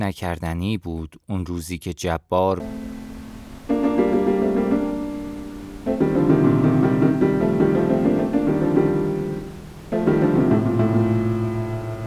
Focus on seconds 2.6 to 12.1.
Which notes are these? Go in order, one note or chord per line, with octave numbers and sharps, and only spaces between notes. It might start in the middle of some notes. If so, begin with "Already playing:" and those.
Already playing: A3 C4
A#3 D4
A#3 D4
G3 A#3
G3 A#3
G3 A#3
A3 C4
G3 A#3
A#3 D4
A3 C4
D#3 G3
D3 F3
C3 D#3
A#2 D3
C3 D#3
D#3 G3
C3 D#3
D#3 G3
F3 A3
D#3 G3
F3 A3
A3 C4
A#3 D4
A3 C4
A#3 D4
D#3 G3
D3 F3
D#3 G3
F3 A3
D#3 G3
D3 F3
C3 D#3
A2 C3
A#2
A2
A#2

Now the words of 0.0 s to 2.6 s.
نکردنی بود اون روزی که جبار